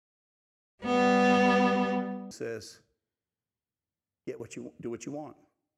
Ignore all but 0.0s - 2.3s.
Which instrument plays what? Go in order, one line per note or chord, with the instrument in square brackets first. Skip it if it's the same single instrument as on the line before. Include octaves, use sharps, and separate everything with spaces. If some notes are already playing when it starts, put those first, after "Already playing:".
[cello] G3 B3